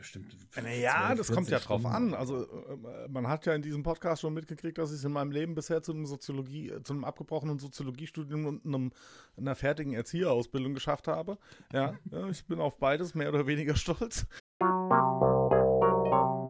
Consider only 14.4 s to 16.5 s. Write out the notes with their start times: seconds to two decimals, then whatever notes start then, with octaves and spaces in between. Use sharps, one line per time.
14.61 F#3 F4
14.91 C3 A#3
15.22 C2
15.51 C2 G#4
15.82 F#3 A#4
16.05 D#5
16.12 C3 C#5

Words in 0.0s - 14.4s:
Bestimmt. Naja, 12, das kommt ja 14 drauf Stunden. an. Also äh, man hat ja in diesem Podcast schon mitgekriegt, dass ich in meinem Leben bisher zu einem Soziologie, äh, zu einem abgebrochenen Soziologiestudium und einem, einer fertigen Erzieherausbildung geschafft habe. Ja, ja, ich bin auf beides mehr oder weniger stolz.